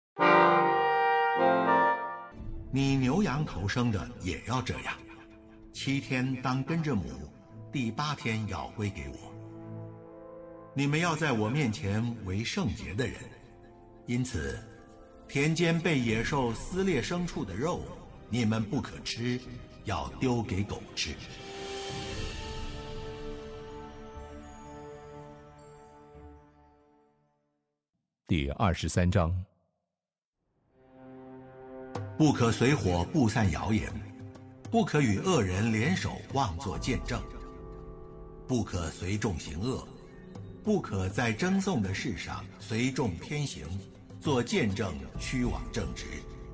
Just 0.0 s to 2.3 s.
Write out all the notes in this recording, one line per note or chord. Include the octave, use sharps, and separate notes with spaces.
G2 D3 F3 G4 A#4
G4 A#4
A2 F3 C4
A#4 D5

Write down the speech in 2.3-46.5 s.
你牛羊头生的也要这样。七天当跟着母，第八天要归给我。你们要在我面前为圣洁的人，因此，田间被野兽撕裂牲畜的肉，你们不可吃，要丢给狗吃。第二十三章：不可随火布散谣言。不可与恶人联手妄作见证，不可随众行恶，不可在争讼的事上随众偏行，做见证屈枉正直，